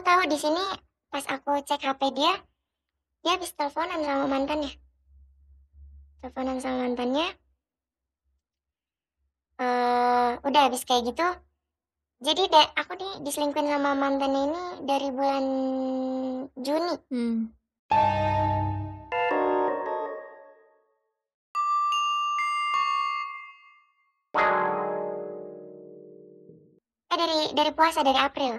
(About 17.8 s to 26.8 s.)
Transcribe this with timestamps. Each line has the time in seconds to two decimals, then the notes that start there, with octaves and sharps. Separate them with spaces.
17.91 C2 G2 D#4 G#5 A5
19.12 B4 F5 A5 F6
19.31 D4 F#4 A#4 C5 C#5 D#5
19.86 A4 C#5 D#5
21.55 D6
21.92 F7
22.39 C7
22.74 C#6
24.34 D3 D#3 F#3 G#3 G#4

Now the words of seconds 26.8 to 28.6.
eh dari dari puasa dari April